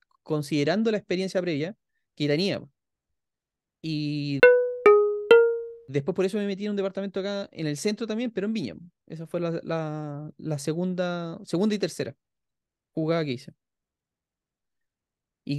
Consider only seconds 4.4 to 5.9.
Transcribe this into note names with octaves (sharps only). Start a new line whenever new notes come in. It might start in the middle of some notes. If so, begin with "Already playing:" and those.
B4
G#4
A#4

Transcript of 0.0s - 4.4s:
considerando la experiencia previa que tenía. Y